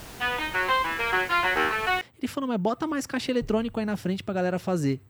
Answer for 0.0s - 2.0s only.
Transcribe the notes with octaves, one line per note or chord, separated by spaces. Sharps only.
B3
D#4
F#3
C5
E3
A#3
F#3
F4
F#3
D#2
A3
F#4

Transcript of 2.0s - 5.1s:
Ele falou, mas bota mais caixa eletrônico aí na frente pra galera fazer.